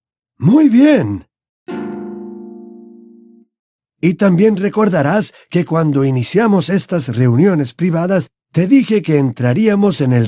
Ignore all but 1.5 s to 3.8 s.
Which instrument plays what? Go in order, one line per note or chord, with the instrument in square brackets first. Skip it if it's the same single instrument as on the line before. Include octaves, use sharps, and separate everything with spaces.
[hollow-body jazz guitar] G#3 A#3 D4 F4 F#4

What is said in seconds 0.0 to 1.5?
Muy bien.